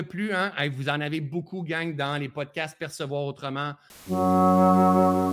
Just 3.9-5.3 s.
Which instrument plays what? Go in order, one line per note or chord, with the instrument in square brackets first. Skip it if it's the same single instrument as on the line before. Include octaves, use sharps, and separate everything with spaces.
[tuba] F#2 [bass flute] F#3